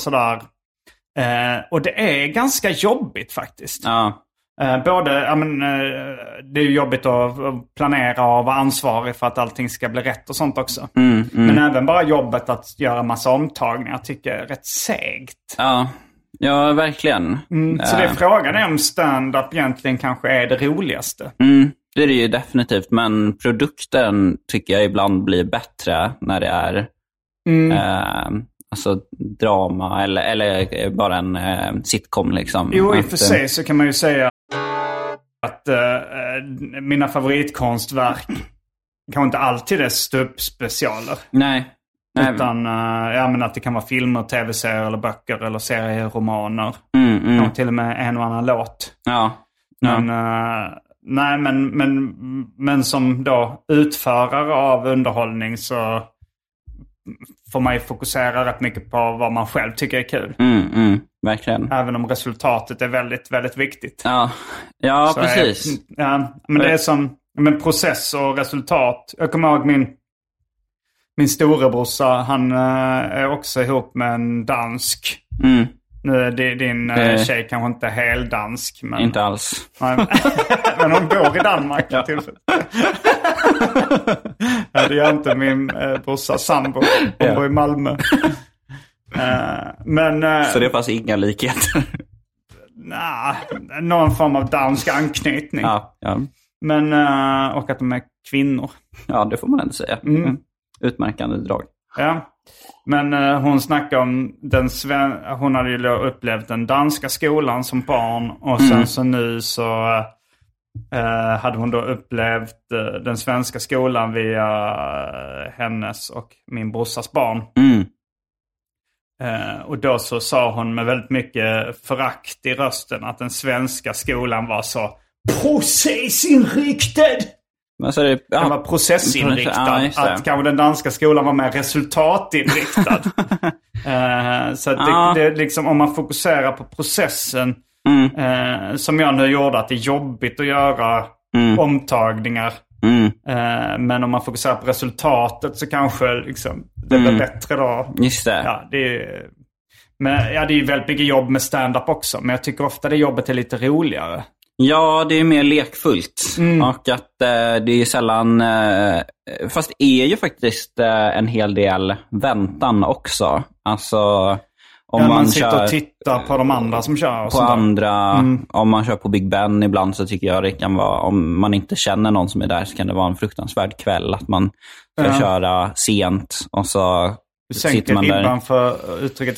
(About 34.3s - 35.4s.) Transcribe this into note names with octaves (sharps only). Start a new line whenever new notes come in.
C#3 E3 A3 D4 G#4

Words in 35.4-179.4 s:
att eh, eh, mina favoritkonstverk kanske inte alltid är ståuppspecialer. Nej. nej. Utan eh, ja, men att det kan vara filmer, tv-serier eller böcker eller serieromaner. Mm, mm. Kanske till och med en och annan låt. Ja. ja. Men, eh, nej, men, men, men som då utförare av underhållning så får man ju fokusera rätt mycket på vad man själv tycker är kul. Mm, mm. Verkligen. Även om resultatet är väldigt, väldigt viktigt. Ja, ja Så precis. Är, ja, men det är som men process och resultat. Jag kommer ihåg min, min storebrorsa. Han eh, är också ihop med en dansk. Mm, Nu är di- din uh, Eh. tjej kanske inte heldansk. Men, inte alls. Nej, men hon går i Danmark för tillfället. ja, det gör inte min uh, brorsa sambo. Hon Ja. bor i Malmö. Eh, men uh, Så det fanns inga likheter. nah, någon form av dansk anknytning. ja, ja. Men, eh, och att de är kvinnor. ja, det får man ändå säga. Mm. Utmärkande drag. Ja. Men eh, hon snackar om den sven... Hon hade ju upplevt den danska skolan som barn. Och sen så nu så eh, hade hon då upplevt eh, den svenska skolan via eh, hennes och min brorsas barn. Mm. Eh, och då så sa hon med väldigt mycket förakt i rösten att den svenska skolan var så processinriktad. Men så är det, ja. Den var processinriktad. Ja, det. att kanske den danska skolan var mer resultatinriktad. Eh, så att det, Ja. det, är liksom, om man fokuserar på processen, Mm. eh, som jag nu gjorde, att det är jobbigt att göra omtagningar. Mm. Eh, men om man fokuserar på resultatet så kanske liksom, det blir Mm. bättre då. Just det. Ja, det är, men, ja, det är ju väldigt mycket jobb med stand-up också. Men jag tycker ofta det jobbet är lite roligare. Ja, det är mer lekfullt. Och att eh, det är sällan... Eh, fast det är ju faktiskt eh, en hel del väntan också. Alltså, om Ja, man, man sitter kör och tittar på de andra som kör. på andra, om man kör på Big Ben ibland så tycker jag det kan vara, om man inte känner någon som är där så kan det vara en fruktansvärd kväll. Att man ska Ja. köra sent och så Du sitter sänker man där. ribban för uttrycket